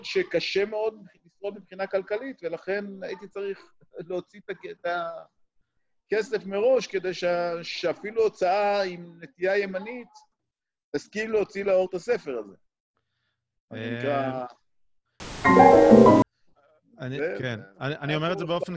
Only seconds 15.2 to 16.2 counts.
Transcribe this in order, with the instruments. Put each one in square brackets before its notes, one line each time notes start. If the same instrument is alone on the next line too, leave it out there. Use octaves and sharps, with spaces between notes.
[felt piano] F#3 C4 A5 C6 A#6 C7
A#4 C#5 G5 G#5
D#4 A#4 C#5 E5
C3 A3 A#3 G4 B4 C5
A#2 G3 C#4 D#4 D#5 B5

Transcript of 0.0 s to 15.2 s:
שקשה מאוד לשרוד מבחינה כלכלית, ולכן הייתי צריך להוציא את הכסף מראש, כדי שה, שאפילו הוצאה עם נטייה ימנית תסכים להוציא לאור את הספר הזה. אה,